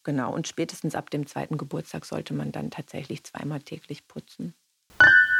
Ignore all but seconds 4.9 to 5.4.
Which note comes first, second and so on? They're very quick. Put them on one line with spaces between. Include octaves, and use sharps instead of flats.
F#6 A6 G6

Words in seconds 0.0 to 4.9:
Genau. Und spätestens ab dem zweiten Geburtstag sollte man dann tatsächlich zweimal täglich putzen.